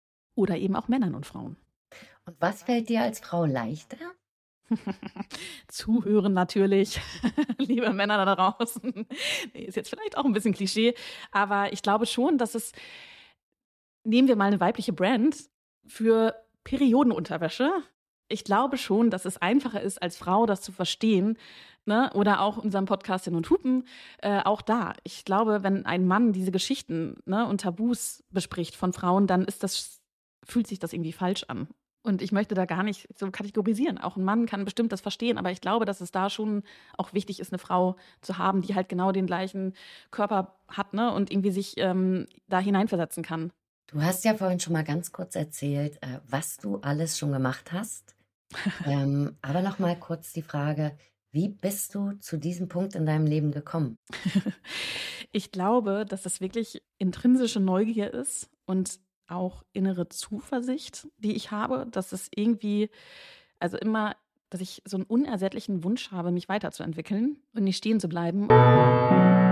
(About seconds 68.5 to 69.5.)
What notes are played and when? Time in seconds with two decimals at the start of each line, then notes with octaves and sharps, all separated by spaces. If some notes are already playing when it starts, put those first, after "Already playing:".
Already playing: B2 A4
68.75 B2
69.11 F#3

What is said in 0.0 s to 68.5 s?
oder eben auch Männern und Frauen. Und was fällt dir als Frau leichter? Zuhören natürlich, liebe Männer da draußen. Nee, ist jetzt vielleicht auch ein bisschen Klischee, aber ich glaube schon, dass es, nehmen wir mal eine weibliche Brand, für Periodenunterwäsche. Ich glaube schon, dass es einfacher ist, als Frau das zu verstehen. Ne? Oder auch unserem Podcast in und Hupen, äh, auch da. Ich glaube, wenn ein Mann diese Geschichten ne, und Tabus bespricht von Frauen, dann ist das, fühlt sich das irgendwie falsch an. Und ich möchte da gar nicht so kategorisieren. Auch ein Mann kann bestimmt das verstehen, aber ich glaube, dass es da schon auch wichtig ist, eine Frau zu haben, die halt genau den gleichen Körper hat, ne, und irgendwie sich ähm, da hineinversetzen kann. Du hast ja vorhin schon mal ganz kurz erzählt, äh, was du alles schon gemacht hast. ähm, aber noch mal kurz die Frage, wie bist du zu diesem Punkt in deinem Leben gekommen? ich glaube, dass das wirklich intrinsische Neugier ist und auch innere Zuversicht, die ich habe, dass es irgendwie, also immer, dass ich so einen unersättlichen Wunsch habe, mich weiterzuentwickeln und nicht stehen zu bleiben.